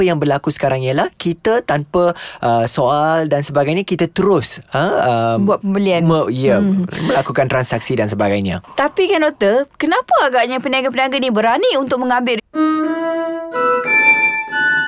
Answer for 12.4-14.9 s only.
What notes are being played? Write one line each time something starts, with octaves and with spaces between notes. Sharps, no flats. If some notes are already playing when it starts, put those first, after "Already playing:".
D#4
E4
B4 E6
A5 D7
A5 F#6